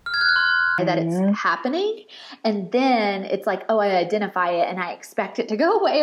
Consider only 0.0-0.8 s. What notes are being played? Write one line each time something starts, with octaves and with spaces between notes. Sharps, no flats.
F6
G#6
F#6
F6
C6